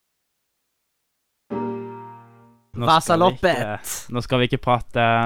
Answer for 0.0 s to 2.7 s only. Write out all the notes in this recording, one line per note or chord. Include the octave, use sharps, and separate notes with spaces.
A#2 G3 A#3